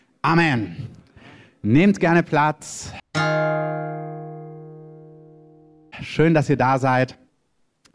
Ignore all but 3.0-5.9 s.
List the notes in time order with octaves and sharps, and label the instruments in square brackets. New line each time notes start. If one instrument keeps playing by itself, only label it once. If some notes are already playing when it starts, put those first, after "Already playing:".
[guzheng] D#3 F4 G#4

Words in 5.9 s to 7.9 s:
Schön, dass ihr da seid.